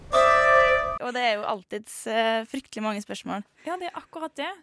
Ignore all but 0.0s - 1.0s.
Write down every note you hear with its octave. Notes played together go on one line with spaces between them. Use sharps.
C5 D5 E5 D6 D#6